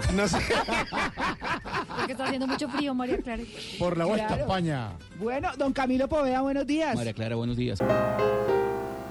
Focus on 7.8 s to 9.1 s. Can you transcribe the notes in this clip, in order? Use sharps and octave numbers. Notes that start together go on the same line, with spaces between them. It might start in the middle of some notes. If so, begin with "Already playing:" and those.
Already playing: C2 A#2 G#3 C4 G4
C5 D#5
G#4 C5
G4 A#4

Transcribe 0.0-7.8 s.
No sé. Porque está haciendo mucho frío, María Clara. Por la vuelta a Claro. España. Bueno, don Camilo Poveda, buenos días. María Clara, buenos días.